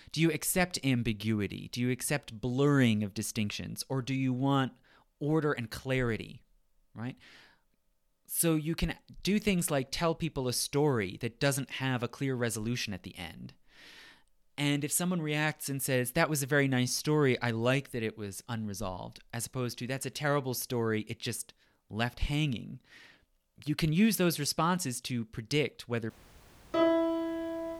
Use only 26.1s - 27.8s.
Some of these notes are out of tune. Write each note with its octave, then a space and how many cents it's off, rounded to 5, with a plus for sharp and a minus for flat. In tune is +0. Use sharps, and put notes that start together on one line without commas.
E4 +0